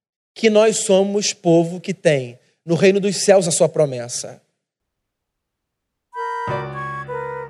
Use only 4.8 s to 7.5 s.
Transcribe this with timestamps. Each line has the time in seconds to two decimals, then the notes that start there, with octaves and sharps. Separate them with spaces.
6.15 A#4 B5 G6
6.47 C#2 F#4 D5
6.74 C#6 G#6
7.08 A#4 B4